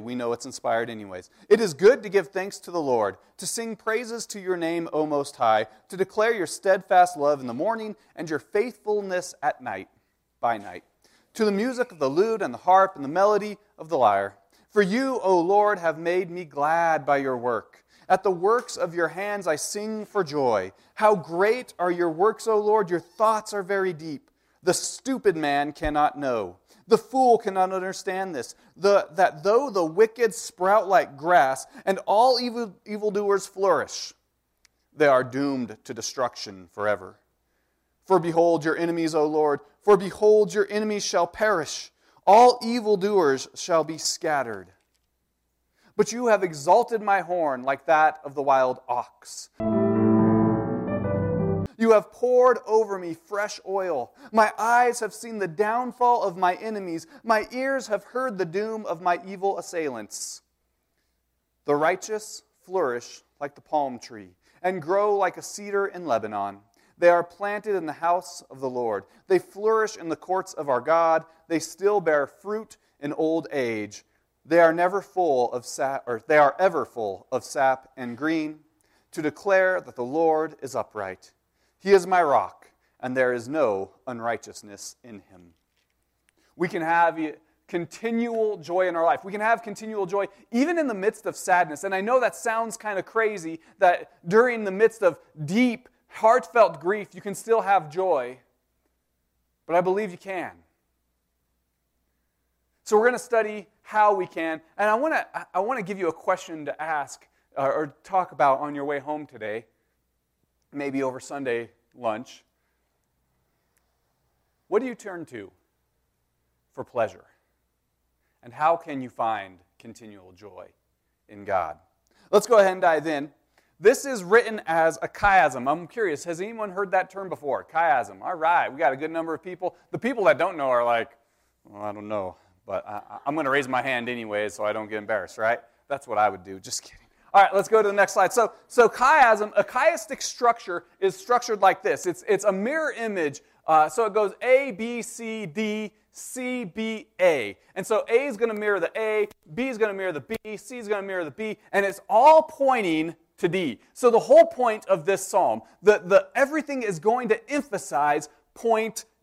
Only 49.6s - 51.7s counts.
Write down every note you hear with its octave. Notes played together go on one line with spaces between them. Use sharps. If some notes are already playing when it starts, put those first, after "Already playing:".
Already playing: A2 E5
G3
A2
B1
B1
B2
G2 D5
B4
A1
B4
G2
G4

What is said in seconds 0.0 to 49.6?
We know it's inspired, anyways. It is good to give thanks to the Lord, to sing praises to your name, O Most High, to declare your steadfast love in the morning and your faithfulness at night, by night, to the music of the lute and the harp and the melody of the lyre for you, O Lord, have made me glad by your work. At the works of your hands I sing for joy. How great are your works, O Lord! Your thoughts are very deep. The stupid man cannot know. The fool cannot understand this, the, that though the wicked sprout like grass and all evil, evildoers flourish, they are doomed to destruction forever. For behold your enemies, O Lord, for behold your enemies shall perish. All evildoers shall be scattered. But you have exalted my horn like that of the wild ox.